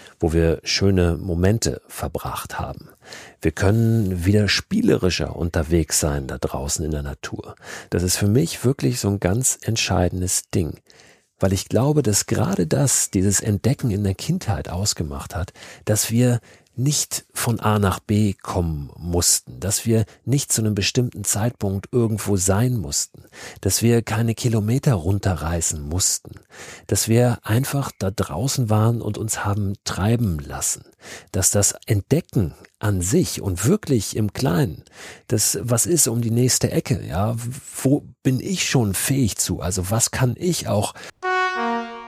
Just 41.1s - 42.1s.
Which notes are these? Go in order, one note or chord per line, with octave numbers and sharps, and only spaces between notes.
F#4
A#3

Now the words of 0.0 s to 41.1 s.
wo wir schöne Momente verbracht haben. Wir können wieder spielerischer unterwegs sein da draußen in der Natur. Das ist für mich wirklich so ein ganz entscheidendes Ding weil ich glaube, dass gerade das, dieses Entdecken in der Kindheit ausgemacht hat, dass wir nicht von A nach B kommen mussten, dass wir nicht zu einem bestimmten Zeitpunkt irgendwo sein mussten, dass wir keine Kilometer runterreißen mussten, dass wir einfach da draußen waren und uns haben treiben lassen, dass das Entdecken an sich und wirklich im Kleinen, das was ist um die nächste Ecke, ja, wo bin ich schon fähig zu, also was kann ich auch